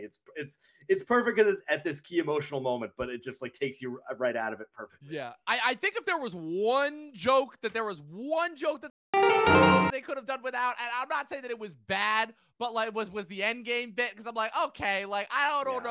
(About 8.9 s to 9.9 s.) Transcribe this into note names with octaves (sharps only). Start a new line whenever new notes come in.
G4
A#4
A4
F#2 D#3 A#4
C5
A#4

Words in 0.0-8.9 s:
It's it's it's perfect because it's at this key emotional moment, but it just like takes you right out of it perfectly. Yeah, I I think if there was one joke that there was one joke that